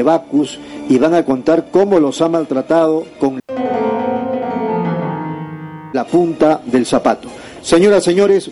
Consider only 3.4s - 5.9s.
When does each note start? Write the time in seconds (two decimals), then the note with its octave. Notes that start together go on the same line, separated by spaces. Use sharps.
3.49 C4
3.57 B3
3.65 A3
3.74 A#3
3.83 C4
3.99 B3
4.16 C4
4.33 B3
4.42 A#3
4.50 A3
4.68 F3
4.85 E3
5.02 D#3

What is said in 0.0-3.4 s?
Bacus y van a contar cómo los ha maltratado con